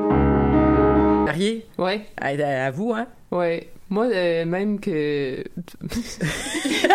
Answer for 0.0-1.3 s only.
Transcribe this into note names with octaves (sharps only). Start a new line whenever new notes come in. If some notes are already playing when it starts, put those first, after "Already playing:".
Already playing: G#3 D#4
C#2
B2
D#4
G#3
D#4